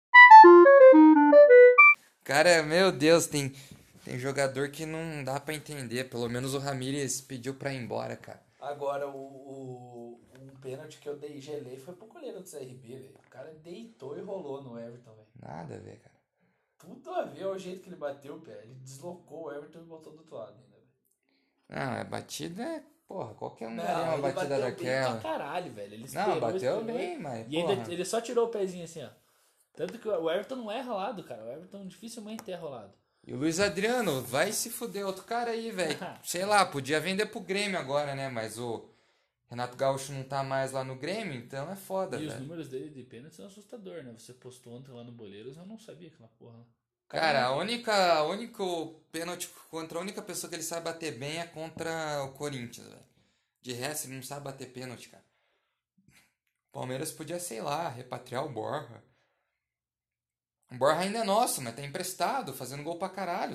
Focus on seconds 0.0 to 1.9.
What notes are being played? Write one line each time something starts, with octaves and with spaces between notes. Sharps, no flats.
B5
A5
F4
C#5
C5
D#4
D4
D5
B4
D6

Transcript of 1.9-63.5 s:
Cara, meu Deus, tem, tem jogador que não dá pra entender. Pelo menos o Ramírez pediu pra ir embora, cara. Agora, o, o, um pênalti que eu dei gelei foi pro goleiro do CRB, velho. O cara deitou e rolou no Everton, velho. Nada a ver, cara. Tudo a ver o jeito que ele bateu o pé. Ele deslocou o Everton e botou do outro lado ainda, velho. Não, a batida é. Porra, qualquer um Não, daria uma batida bateu bem daquela. pra caralho, velho. Ele Não, esperou, bateu esperou. bem, mas. E ainda porra. ele só tirou o pezinho assim, ó. Tanto que o Everton não é rolado, cara. O Everton dificilmente é rolado. E o Luiz Adriano, vai se fuder, outro cara aí, velho. Sei lá, podia vender pro Grêmio agora, né? Mas o Renato Gaúcho não tá mais lá no Grêmio, então é foda, E os velho. números dele de pênalti são assustadores, né? Você postou ontem lá no Boleiros, eu não sabia aquela porra. lá. Cara, a única, a único pênalti contra a única pessoa que ele sabe bater bem é contra o Corinthians, velho. De resto, ele não sabe bater pênalti, cara. O Palmeiras podia, sei lá, repatriar o Borja. O Borja ainda é nosso, mas tá emprestado, fazendo gol pra caralho.